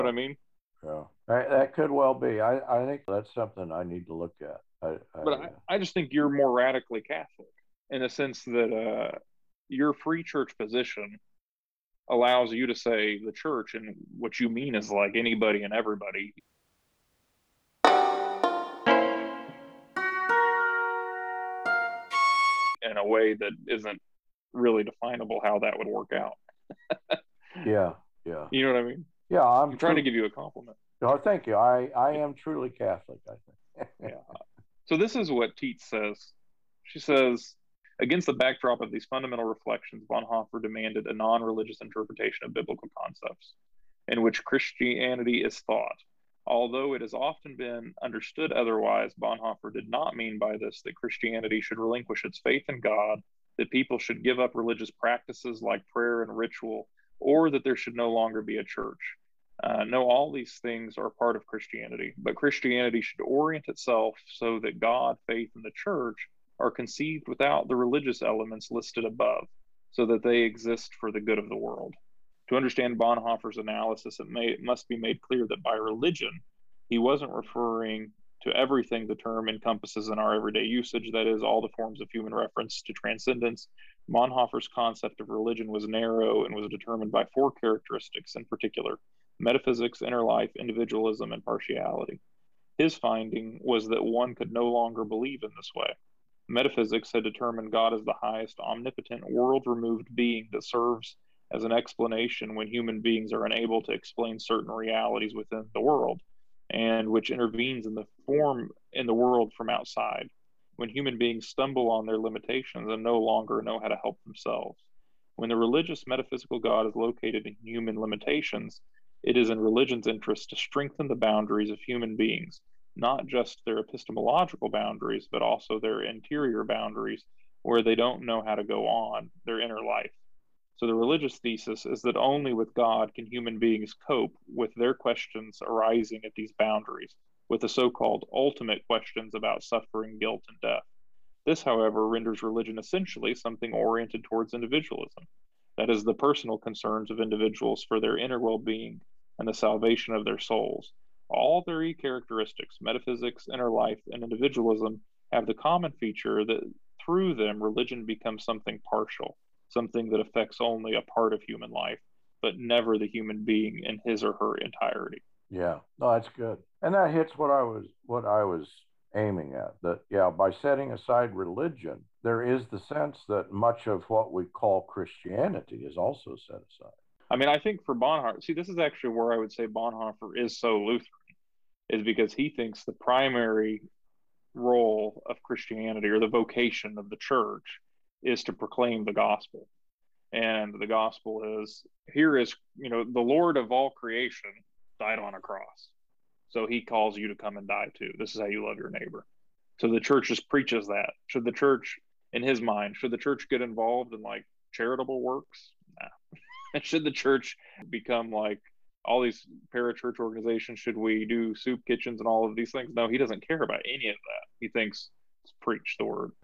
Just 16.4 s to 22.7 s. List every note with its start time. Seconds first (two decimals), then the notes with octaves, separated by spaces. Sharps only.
17.85 G3 F#4
18.43 F4
18.86 A#3 C#4 E4 C5
19.96 F#4
20.29 A#4
21.65 F5
22.11 C#6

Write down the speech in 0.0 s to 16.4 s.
what I mean? Yeah. That, that could well be. I, I think that's something I need to look at. I, I, but I, I just think you're more radically Catholic in the sense that uh, your free church position allows you to say the church and what you mean is like anybody and everybody